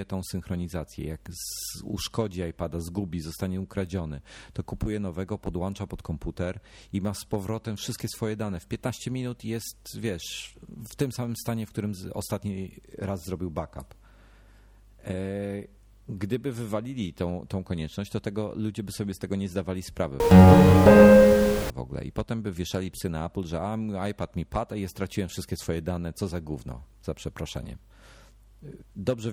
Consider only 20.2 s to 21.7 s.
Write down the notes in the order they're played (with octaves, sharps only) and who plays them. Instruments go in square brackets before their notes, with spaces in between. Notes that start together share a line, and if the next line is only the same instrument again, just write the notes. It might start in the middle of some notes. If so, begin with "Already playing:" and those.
Already playing: [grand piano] A#4
[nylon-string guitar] F#2
D3
F#2
[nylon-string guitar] G#3 [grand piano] C5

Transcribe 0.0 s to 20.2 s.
tą synchronizację. Jak uszkodzi iPada, zgubi, zostanie ukradziony, to kupuje nowego, podłącza pod komputer i ma z powrotem wszystkie swoje dane. W 15 minut jest, wiesz, w tym samym stanie, w którym ostatni raz zrobił backup. E, gdyby wywalili tą, tą konieczność, to tego ludzie by sobie z tego nie zdawali sprawy